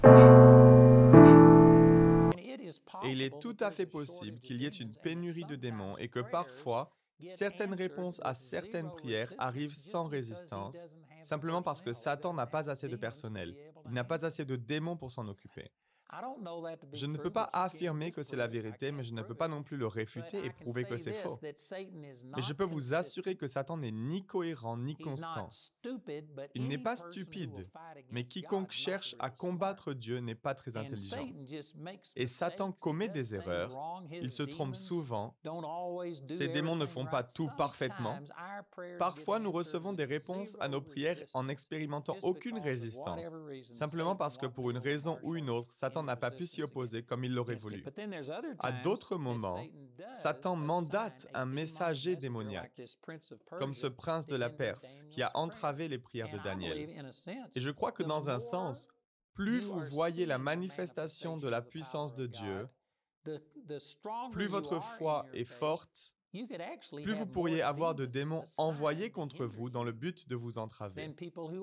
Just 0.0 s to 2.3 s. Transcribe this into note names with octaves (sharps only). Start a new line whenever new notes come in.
B2 A3 C4
E3 A3 D4